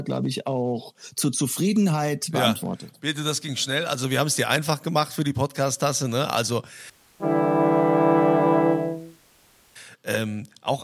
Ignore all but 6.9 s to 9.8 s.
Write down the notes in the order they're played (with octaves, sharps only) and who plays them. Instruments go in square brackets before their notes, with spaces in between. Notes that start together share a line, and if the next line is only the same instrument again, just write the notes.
[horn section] D3 G3 E4 [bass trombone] E3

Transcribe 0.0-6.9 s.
glaube ich, auch zur Zufriedenheit beantwortet. Ja, bitte, das ging schnell. Also wir haben es dir einfach gemacht für die Podcast-Tasse. Ne? Also